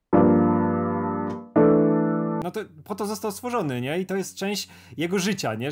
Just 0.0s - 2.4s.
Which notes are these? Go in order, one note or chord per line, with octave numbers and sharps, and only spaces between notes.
G2 F3 A#3 D4
E3 A3 D4 A4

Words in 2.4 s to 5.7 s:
No to po to został stworzony, nie? I to jest część jego życia, nie?